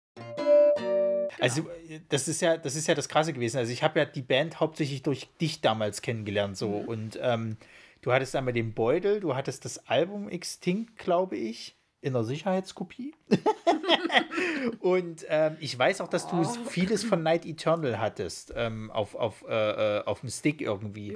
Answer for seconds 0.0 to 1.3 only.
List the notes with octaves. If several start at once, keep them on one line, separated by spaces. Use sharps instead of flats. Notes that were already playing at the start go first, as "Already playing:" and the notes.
A#2 F4
C#4 D4 E4 D5
F#3 A#3 D5 A#5